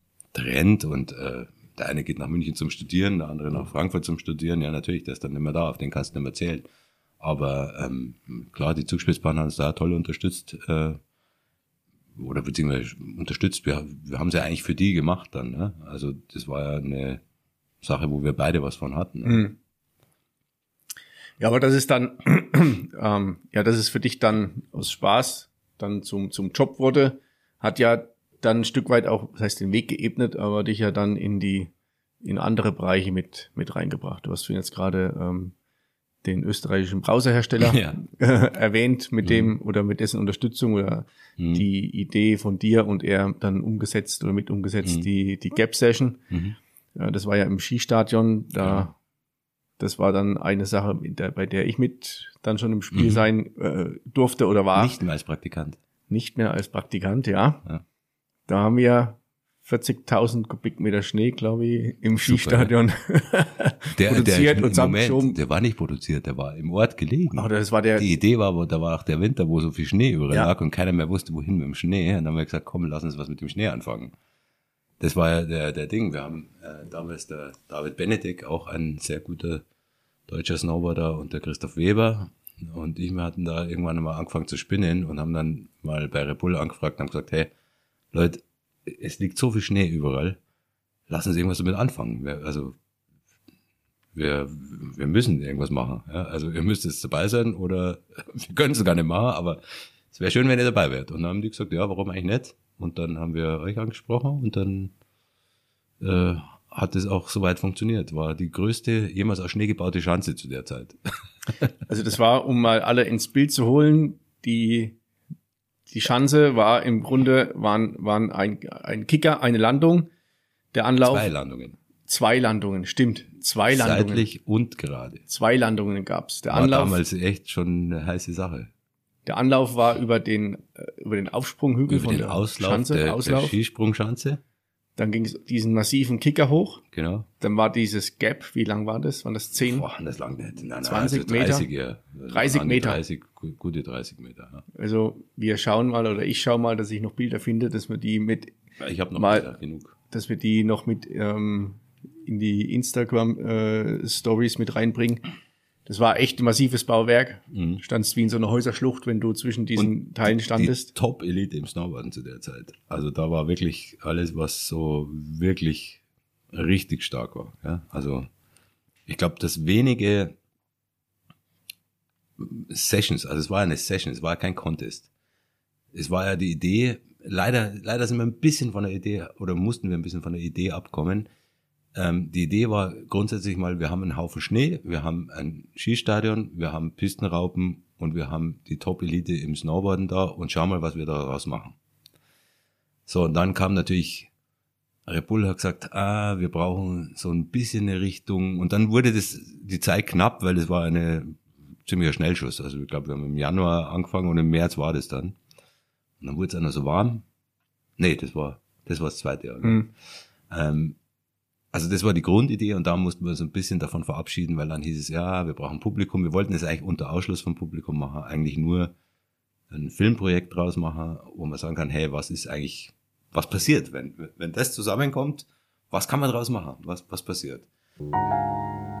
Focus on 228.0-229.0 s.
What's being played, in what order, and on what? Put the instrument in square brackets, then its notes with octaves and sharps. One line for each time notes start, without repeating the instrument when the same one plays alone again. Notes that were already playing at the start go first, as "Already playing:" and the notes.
Already playing: [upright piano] D2
G#2 F#5 A#5
F5 G#5